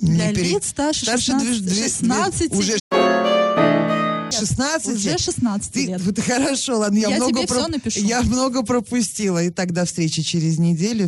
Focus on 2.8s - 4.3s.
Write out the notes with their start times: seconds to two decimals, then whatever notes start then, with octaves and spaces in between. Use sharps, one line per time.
2.92 F#3 A3 C4 F4 G#4 C#5
3.24 D5
3.56 E3 A3 D4 D#5
3.88 D#5